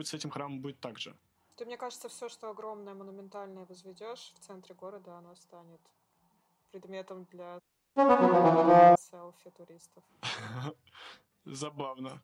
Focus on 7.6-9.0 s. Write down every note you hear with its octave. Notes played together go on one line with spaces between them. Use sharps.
C#4
B3
F#3
F3
E3
E3
F3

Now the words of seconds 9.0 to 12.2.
селфи туристов. Забавно.